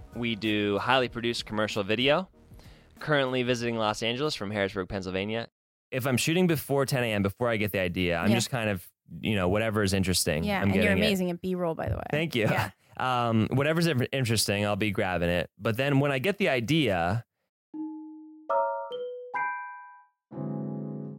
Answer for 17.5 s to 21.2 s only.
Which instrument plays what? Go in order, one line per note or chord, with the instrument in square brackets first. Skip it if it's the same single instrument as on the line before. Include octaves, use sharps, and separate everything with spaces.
[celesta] D#4
C#5 E5 A#5 D6 E6 F6
B4 G7
G#5 B5 G6 C7 D7
[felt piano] G#2 D3 E3 F#3 G#3 C4